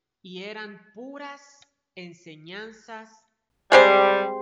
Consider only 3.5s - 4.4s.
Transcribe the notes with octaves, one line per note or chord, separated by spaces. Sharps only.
G3 G#3 C4 G4 C5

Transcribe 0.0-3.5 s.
y eran puras enseñanzas